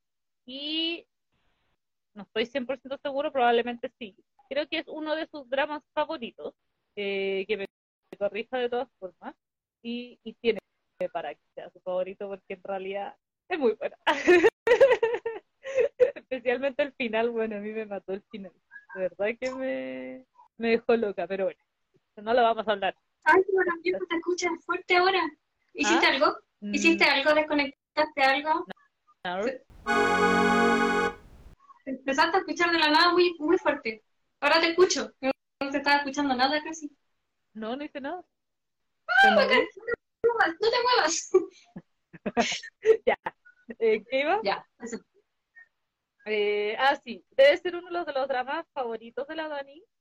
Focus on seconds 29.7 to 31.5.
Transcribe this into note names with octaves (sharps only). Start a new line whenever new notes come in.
F#2 A#3 G#4 C#6 D#6 F#6